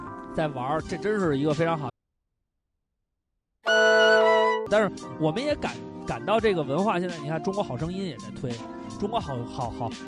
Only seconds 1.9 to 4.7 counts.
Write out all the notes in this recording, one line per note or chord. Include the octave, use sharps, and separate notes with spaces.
A3 B4 E5 F#6
B5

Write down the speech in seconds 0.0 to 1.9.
在玩，这真是一个非常好。